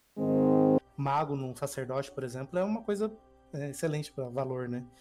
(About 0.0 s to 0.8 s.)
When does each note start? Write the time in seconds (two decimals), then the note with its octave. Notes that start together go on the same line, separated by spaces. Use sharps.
0.18 G#2 D#3 G#3 C4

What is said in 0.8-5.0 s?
mago num sacerdote, por exemplo, é uma coisa é, excelente para valor, né?